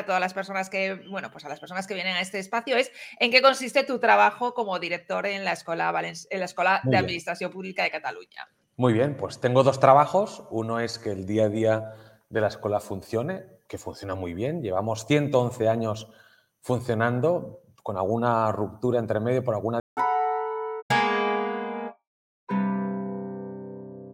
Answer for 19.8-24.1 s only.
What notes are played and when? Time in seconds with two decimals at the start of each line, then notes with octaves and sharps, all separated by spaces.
19.97 A4 F#5 A#5 B5
20.90 G#3 A#3 B3
22.48 G2 C3 G3 G4 B4 B5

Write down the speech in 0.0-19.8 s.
a todas las personas que, bueno, pues a las personas que vienen a este espacio es ¿en qué consiste tu trabajo como director en la Escuela, en la escuela de Administración Pública de Cataluña? Muy bien, pues tengo dos trabajos. Uno es que el día a día de la escuela funcione, que funciona muy bien. Llevamos 111 años funcionando, con alguna ruptura entre medio por alguna